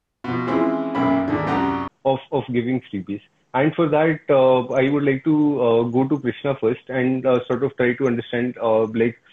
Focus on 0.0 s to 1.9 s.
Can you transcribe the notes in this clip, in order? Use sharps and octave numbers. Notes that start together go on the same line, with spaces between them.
B2 F3
E3 F3 G#3 C4 C#4 E4
B1 F#2 A#3 C#4 E5 B5
D#2 G#2 D3
C2 F#2 G4 F#5 A#5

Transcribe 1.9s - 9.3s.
of of giving freebies? And for that uh, i would like to uh, go to krishna first and uh, sort of try to understand uh, like